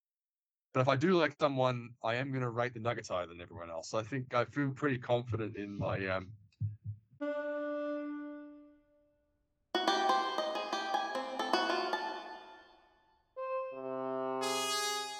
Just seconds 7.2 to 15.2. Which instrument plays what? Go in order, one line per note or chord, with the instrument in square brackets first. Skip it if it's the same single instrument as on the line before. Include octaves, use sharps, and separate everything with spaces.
[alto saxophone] D4
[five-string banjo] F#4
G4
C5
D#5
G#4
G4
G#5
C4
A4
F#4
F4
A5
[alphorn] C5
C3
[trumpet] G#4